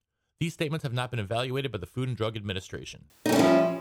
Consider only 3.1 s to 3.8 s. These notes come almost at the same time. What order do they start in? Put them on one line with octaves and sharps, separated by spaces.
D#4 G3 C#4 E4 F3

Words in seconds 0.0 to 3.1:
These statements have not been evaluated by the Food and Drug Administration.